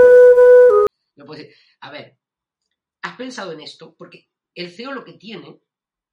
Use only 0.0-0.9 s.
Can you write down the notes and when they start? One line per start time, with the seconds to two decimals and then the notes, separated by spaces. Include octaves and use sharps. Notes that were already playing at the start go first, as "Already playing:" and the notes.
Already playing: B4
0.36 B4
0.70 G#4